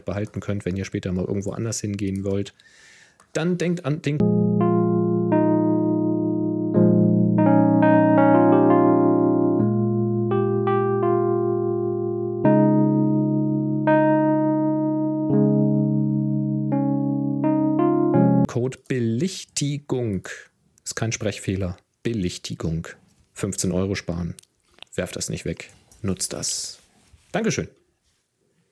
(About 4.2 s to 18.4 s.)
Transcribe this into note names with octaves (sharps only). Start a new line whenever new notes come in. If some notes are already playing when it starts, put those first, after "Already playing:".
Already playing: A#2 F3 G#3 G#4
F4
D#4
A#2 F3 G#3
D#4
C#4
D#4
C#4
F4
G4
F4
A#2 G#3
G4
G4
F4
C#3 G#3 D#4
D#4
C#3 G#3
C#4
D#4
F4
C3 F3 G#3 C#4